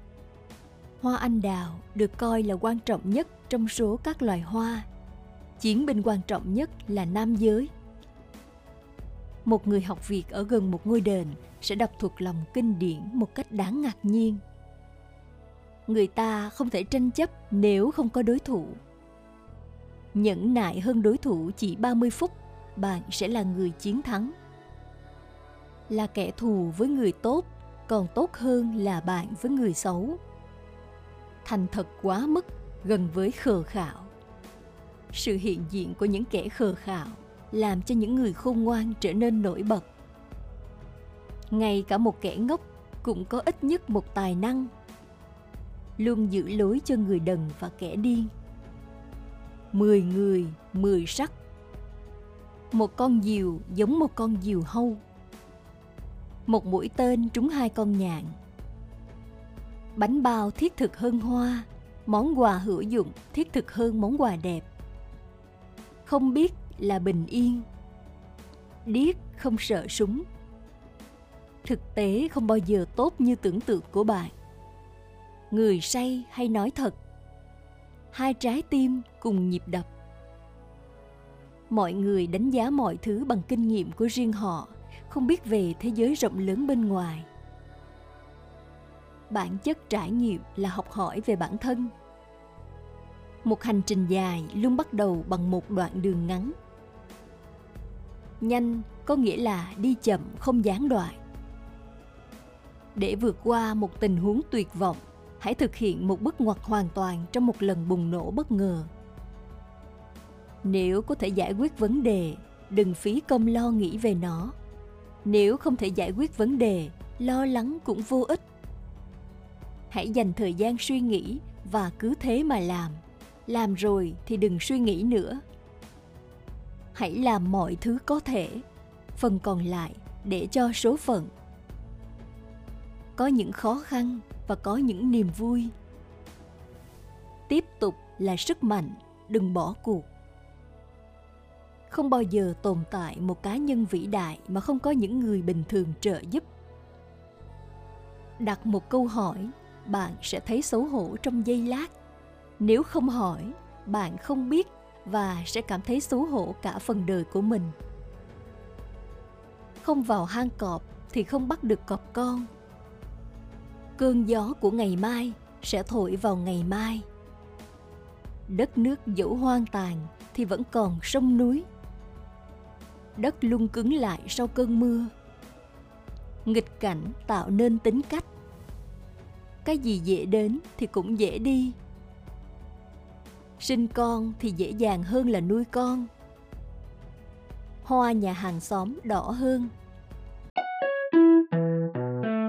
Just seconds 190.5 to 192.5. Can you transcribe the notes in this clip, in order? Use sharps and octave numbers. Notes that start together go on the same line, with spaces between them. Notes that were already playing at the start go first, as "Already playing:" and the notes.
F#5
C#5
E4
E3
B2
A3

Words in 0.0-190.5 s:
Hoa anh đào được coi là quan trọng nhất trong số các loài hoa. Chiến binh quan trọng nhất là nam giới. Một người học việc ở gần một ngôi đền sẽ đọc thuộc lòng kinh điển một cách đáng ngạc nhiên người ta không thể tranh chấp nếu không có đối thủ. Nhẫn nại hơn đối thủ chỉ 30 phút, bạn sẽ là người chiến thắng. Là kẻ thù với người tốt, còn tốt hơn là bạn với người xấu. Thành thật quá mức, gần với khờ khạo. Sự hiện diện của những kẻ khờ khạo làm cho những người khôn ngoan trở nên nổi bật. Ngay cả một kẻ ngốc cũng có ít nhất một tài năng luôn giữ lối cho người đần và kẻ điên. Mười người, mười sắc. Một con diều giống một con diều hâu. Một mũi tên trúng hai con nhạn. Bánh bao thiết thực hơn hoa, món quà hữu dụng thiết thực hơn món quà đẹp. Không biết là bình yên. Điếc không sợ súng. Thực tế không bao giờ tốt như tưởng tượng của bạn người say hay nói thật. Hai trái tim cùng nhịp đập. Mọi người đánh giá mọi thứ bằng kinh nghiệm của riêng họ, không biết về thế giới rộng lớn bên ngoài. Bản chất trải nghiệm là học hỏi về bản thân. Một hành trình dài luôn bắt đầu bằng một đoạn đường ngắn. Nhanh có nghĩa là đi chậm, không gián đoạn. Để vượt qua một tình huống tuyệt vọng hãy thực hiện một bước ngoặt hoàn toàn trong một lần bùng nổ bất ngờ. Nếu có thể giải quyết vấn đề, đừng phí công lo nghĩ về nó. Nếu không thể giải quyết vấn đề, lo lắng cũng vô ích. Hãy dành thời gian suy nghĩ và cứ thế mà làm. Làm rồi thì đừng suy nghĩ nữa. Hãy làm mọi thứ có thể, phần còn lại để cho số phận. Có những khó khăn và có những niềm vui. Tiếp tục là sức mạnh, đừng bỏ cuộc. Không bao giờ tồn tại một cá nhân vĩ đại mà không có những người bình thường trợ giúp. Đặt một câu hỏi, bạn sẽ thấy xấu hổ trong giây lát. Nếu không hỏi, bạn không biết và sẽ cảm thấy xấu hổ cả phần đời của mình. Không vào hang cọp thì không bắt được cọp con cơn gió của ngày mai sẽ thổi vào ngày mai. Đất nước dẫu hoang tàn thì vẫn còn sông núi. Đất luôn cứng lại sau cơn mưa. Nghịch cảnh tạo nên tính cách. Cái gì dễ đến thì cũng dễ đi. Sinh con thì dễ dàng hơn là nuôi con. Hoa nhà hàng xóm đỏ hơn.